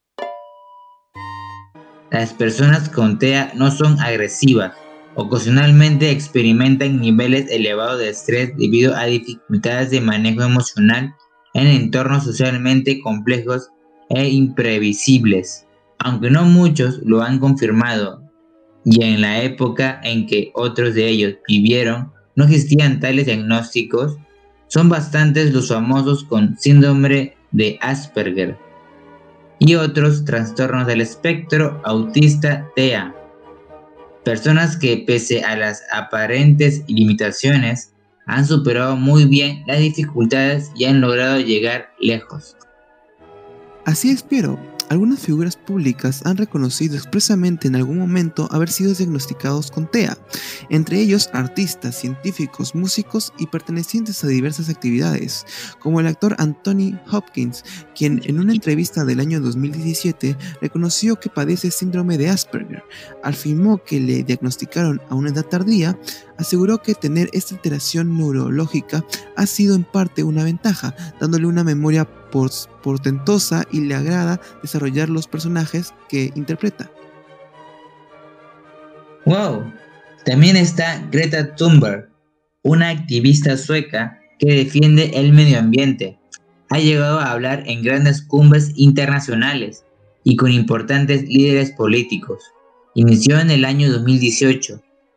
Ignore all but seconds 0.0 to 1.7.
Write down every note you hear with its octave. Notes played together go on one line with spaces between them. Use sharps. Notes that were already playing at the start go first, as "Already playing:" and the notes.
D5 F5 B5
G2 A#5 C6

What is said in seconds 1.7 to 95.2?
las personas con TEA no son agresivas. Ocasionalmente experimentan niveles elevados de estrés debido a dificultades de manejo emocional en entornos socialmente complejos e imprevisibles. Aunque no muchos lo han confirmado, y en la época en que otros de ellos vivieron no existían tales diagnósticos, son bastantes los famosos con síndrome de Asperger y otros trastornos del espectro autista TEA. Personas que pese a las aparentes limitaciones han superado muy bien las dificultades y han logrado llegar lejos. Así espero, algunas figuras públicas han reconocido expresamente en algún momento haber sido diagnosticados con TEA, entre ellos artistas, científicos, músicos y pertenecientes a diversas actividades, como el actor Anthony Hopkins, quien en una entrevista del año 2017 reconoció que padece síndrome de Asperger. Afirmó que le diagnosticaron a una edad tardía, aseguró que tener esta alteración neurológica ha sido en parte una ventaja, dándole una memoria portentosa y le agrada desarrollar los personajes que interpreta. ¡Wow! También está Greta Thunberg, una activista sueca que defiende el medio ambiente. Ha llegado a hablar en grandes cumbres internacionales y con importantes líderes políticos. Inició en el año 2018.